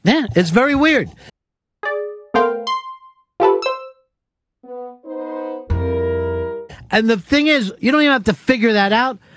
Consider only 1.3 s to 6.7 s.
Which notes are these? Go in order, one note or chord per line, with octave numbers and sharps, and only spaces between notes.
G#4 D5
A3 B3 A#4 C5 F5 G5
C6
F4 G4 A4 B4
C5 E6
B3
B3 D#4 C5
F2 G3 E4 A#4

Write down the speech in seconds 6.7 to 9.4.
And the thing is, you don't even have to figure that out.